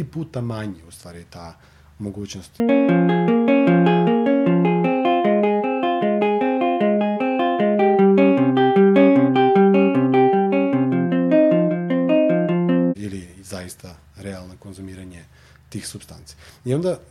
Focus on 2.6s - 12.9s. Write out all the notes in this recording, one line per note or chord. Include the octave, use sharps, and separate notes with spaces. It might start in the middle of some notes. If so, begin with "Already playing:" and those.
Already playing: A#3
C#4
F3
G#4
A#3
C#4
F3
G#4
A#3
C#4
F3
G#4
C4
F4
G#3
G#4
C4
F4
G#3
G#4
C4
F4
G#3
G#4
C4
F4
G#3
G4
G3
C#4
C3
G4
G3
C#4
C3
G4
G3
C#4
C3
G4
G3
C#4
C3
F3
C4
D#4
F3
F3
C4
D#4
F3
F3
C4